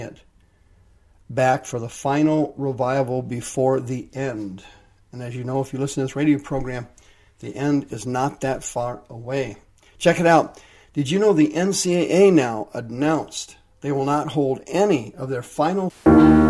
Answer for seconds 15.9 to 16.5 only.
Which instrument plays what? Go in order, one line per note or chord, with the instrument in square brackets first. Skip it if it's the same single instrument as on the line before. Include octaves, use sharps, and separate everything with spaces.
[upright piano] D#2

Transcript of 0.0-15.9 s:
it back for the final revival before the end. And as you know, if you listen to this radio program, the end is not that far away. Check it out. Did you know the NCAA now announced they will not hold any of their Final